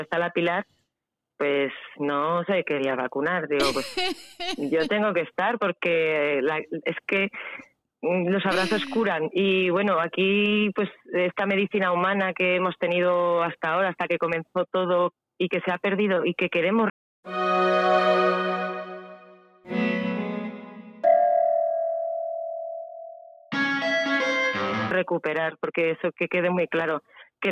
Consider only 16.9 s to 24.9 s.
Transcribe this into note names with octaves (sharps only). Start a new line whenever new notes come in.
F#3 F#4 B4 D#5
F#3 A3 B3
G#3
D5 E5 F5
C#4
E5
C#4
C5
G2
A2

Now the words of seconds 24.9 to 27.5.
recuperar porque eso que quede muy claro que